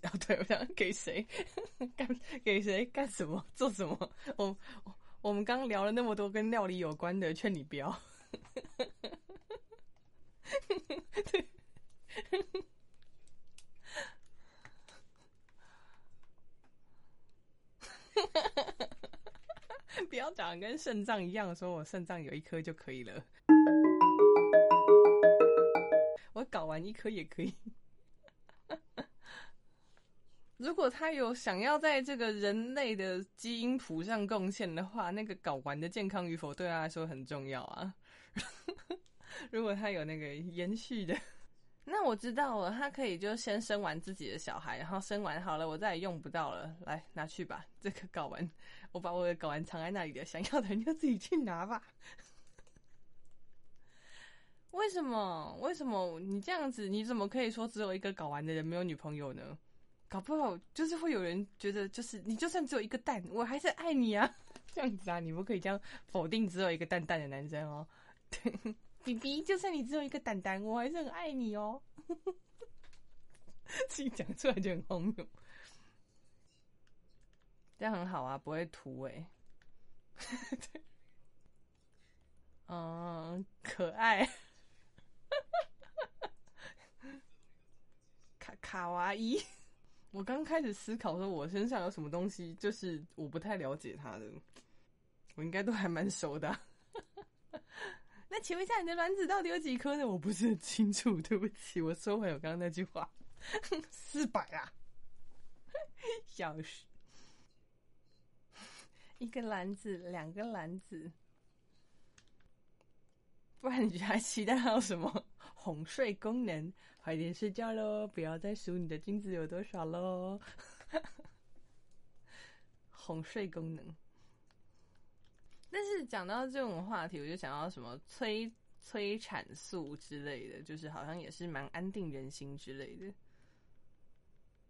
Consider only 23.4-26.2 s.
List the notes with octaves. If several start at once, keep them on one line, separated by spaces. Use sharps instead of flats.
D#4
D5
F#4
B5
G#4
G#5
D#5
B5
G#4
G#5
D#5
A#4
A#4
G#5
D#5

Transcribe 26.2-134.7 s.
我搞完一颗也可以。如果他有想要在这个人类的基因谱上贡献的话，那个睾丸的健康与否对他来说很重要啊。如果他有那个延续的，那我知道了，他可以就先生完自己的小孩，然后生完好了，我再也用不到了，来拿去吧。这个睾丸，我把我的睾丸藏在那里的，想要的人就自己去拿吧。为什么？为什么你这样子？你怎么可以说只有一个睾丸的人没有女朋友呢？搞不好就是会有人觉得，就是你就算只有一个蛋，我还是爱你啊！这样子啊，你不可以这样否定只有一个蛋蛋的男生哦。B B，就算你只有一个蛋蛋，我还是很爱你哦。自己讲出来就很荒谬，这样很好啊，不会土哎。嗯，可爱。卡卡哇伊，我刚开始思考说，我身上有什么东西，就是我不太了解他的，我应该都还蛮熟的。那请问一下，你的卵子到底有几颗呢？我不是很清楚，对不起，我收回我刚刚那句话。四百啊，小时，一个篮子，两个篮子。不然你还期待还有什么哄睡功能？快点睡觉喽，不要再数你的精子有多少喽。哄睡功能。但是讲到这种话题，我就想到什么催催产素之类的，就是好像也是蛮安定人心之类的。